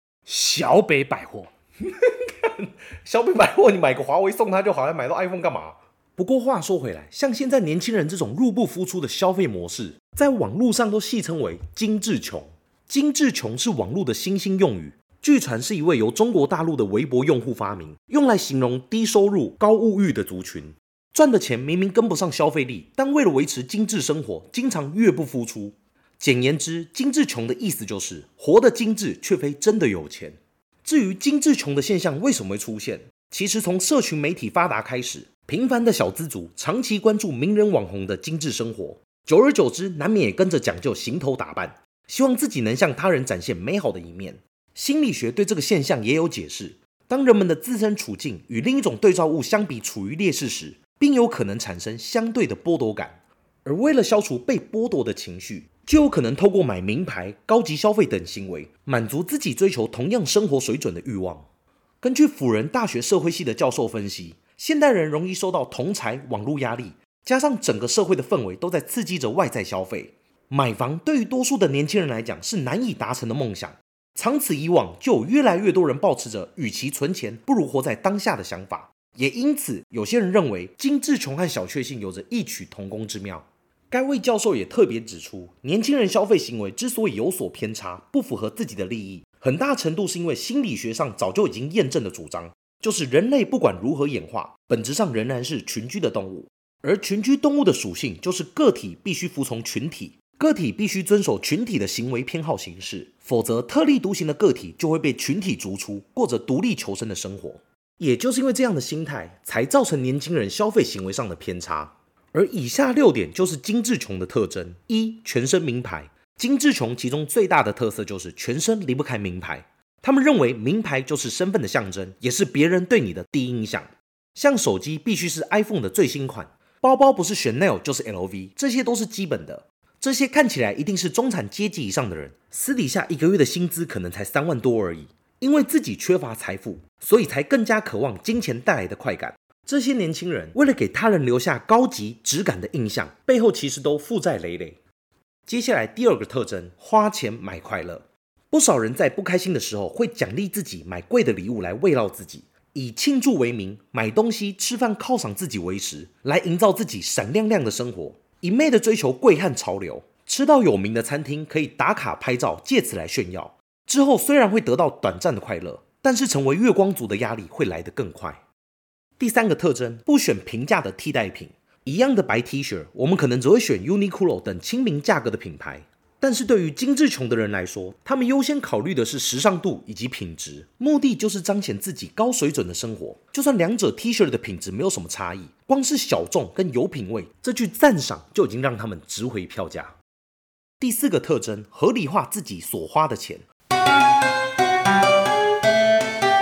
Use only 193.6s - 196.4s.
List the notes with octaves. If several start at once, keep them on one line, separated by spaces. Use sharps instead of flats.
F#4
C#4
G#5
C5
F#4
G3
D5
G#4
A3
A4
G4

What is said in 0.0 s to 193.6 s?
小北百货，小北百货，你买个华为送她就好，还买到 iPhone 干嘛？不过话说回来，像现在年轻人这种入不敷出的消费模式，在网络上都戏称为“精致穷”。精致穷是网络的新兴用语，据传是一位由中国大陆的微博用户发明，用来形容低收入、高物欲的族群。赚的钱明明跟不上消费力，但为了维持精致生活，经常越不敷出。简言之，精致穷的意思就是活得精致，却非真的有钱。至于精致穷的现象为什么会出现，其实从社群媒体发达开始。平凡的小资族长期关注名人网红的精致生活，久而久之，难免也跟着讲究行头打扮，希望自己能向他人展现美好的一面。心理学对这个现象也有解释：当人们的自身处境与另一种对照物相比处于劣势时，并有可能产生相对的剥夺感。而为了消除被剥夺的情绪，就有可能透过买名牌、高级消费等行为，满足自己追求同样生活水准的欲望。根据辅仁大学社会系的教授分析。现代人容易受到同财网络压力，加上整个社会的氛围都在刺激着外在消费。买房对于多数的年轻人来讲是难以达成的梦想。长此以往，就有越来越多人抱持着与其存钱，不如活在当下的想法。也因此，有些人认为精致穷和小确幸有着异曲同工之妙。该位教授也特别指出，年轻人消费行为之所以有所偏差，不符合自己的利益，很大程度是因为心理学上早就已经验证的主张。就是人类不管如何演化，本质上仍然是群居的动物。而群居动物的属性就是个体必须服从群体，个体必须遵守群体的行为偏好形式，否则特立独行的个体就会被群体逐出，过着独立求生的生活。也就是因为这样的心态，才造成年轻人消费行为上的偏差。而以下六点就是精致穷的特征：一、全身名牌。精致穷其中最大的特色就是全身离不开名牌。他们认为名牌就是身份的象征，也是别人对你的第一印象。像手机必须是 iPhone 的最新款，包包不是 Chanel 就是 LV，这些都是基本的。这些看起来一定是中产阶级以上的人，私底下一个月的薪资可能才三万多而已。因为自己缺乏财富，所以才更加渴望金钱带来的快感。这些年轻人为了给他人留下高级质感的印象，背后其实都负债累累。接下来第二个特征，花钱买快乐。不少人在不开心的时候会奖励自己买贵的礼物来慰劳自己，以庆祝为名买东西、吃饭犒赏自己为实，来营造自己闪亮亮的生活，一昧的追求贵和潮流，吃到有名的餐厅可以打卡拍照，借此来炫耀。之后虽然会得到短暂的快乐，但是成为月光族的压力会来得更快。第三个特征，不选平价的替代品，一样的白 T 恤，我们可能只会选 Uniqlo 等亲民价格的品牌。但是对于精致穷的人来说，他们优先考虑的是时尚度以及品质，目的就是彰显自己高水准的生活。就算两者 T 恤的品质没有什么差异，光是小众跟有品味这句赞赏就已经让他们值回票价。第四个特征，合理化自己所花的钱。